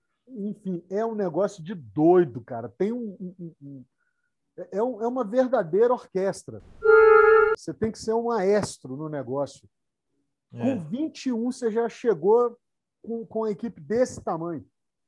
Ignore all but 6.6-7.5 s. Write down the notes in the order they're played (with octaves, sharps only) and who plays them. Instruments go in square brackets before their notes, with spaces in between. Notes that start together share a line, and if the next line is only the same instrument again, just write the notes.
[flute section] G#4 A4 F6